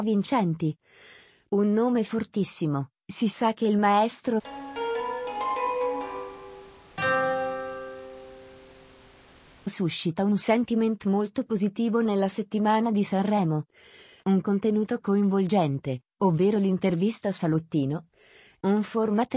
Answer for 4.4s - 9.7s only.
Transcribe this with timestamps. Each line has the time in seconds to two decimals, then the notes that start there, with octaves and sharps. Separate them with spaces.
4.45 C#4
4.76 A#4
4.95 B3
5.27 G#4
5.41 C6
5.56 B4
5.81 C#4
6.01 G4
6.98 C4 G4